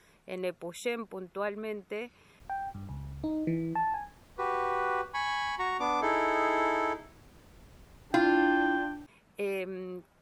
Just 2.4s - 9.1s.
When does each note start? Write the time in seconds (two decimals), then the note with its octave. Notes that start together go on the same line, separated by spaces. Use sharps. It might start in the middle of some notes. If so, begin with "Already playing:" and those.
2.50 G5
2.75 G2
2.89 C#2
3.24 D#4
3.47 E3
3.75 A5
3.94 G#5
4.38 F#4 G4 B4
5.14 G#5 B5 C#6
5.59 F#4 A#5 C#6
5.80 B3 D4 D6
6.02 D#4 E4 G#4 A4
8.14 D4 E4 F4 G5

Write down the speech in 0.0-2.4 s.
en Epuyén puntualmente,